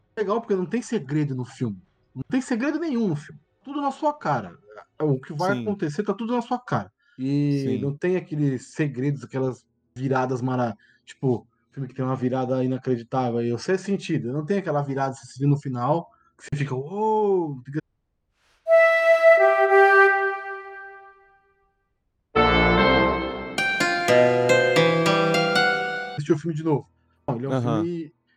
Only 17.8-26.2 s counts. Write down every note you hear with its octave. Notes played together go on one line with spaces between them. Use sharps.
E5
G4
G4
A#1 D3 A4
C2 A4 C5
G5
F4
B2
C5
E3
G3
F5
F#5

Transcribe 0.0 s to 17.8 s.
Legal porque não tem segredo no filme. Não tem segredo nenhum no filme. Tudo na sua cara. O que vai Sim. acontecer tá tudo na sua cara. E Sim. não tem aqueles segredos, aquelas viradas mara... Tipo, filme que tem uma virada inacreditável. E você é sentido. Não tem aquela virada que você vê no final que você fica, uou, tem que